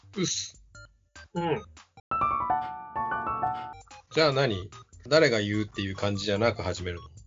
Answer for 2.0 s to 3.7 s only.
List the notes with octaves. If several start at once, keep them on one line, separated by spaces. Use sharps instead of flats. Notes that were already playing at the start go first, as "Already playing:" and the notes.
E6
D6
C#6
B5
F#5 A5
A5 C#6
D6 F#6
C#6 E6
F#5 A5